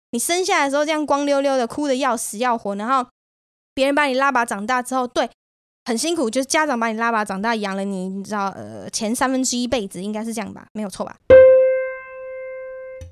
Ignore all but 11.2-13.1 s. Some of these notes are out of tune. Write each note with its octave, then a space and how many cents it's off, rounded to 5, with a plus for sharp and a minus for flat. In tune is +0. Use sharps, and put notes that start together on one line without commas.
C5 -10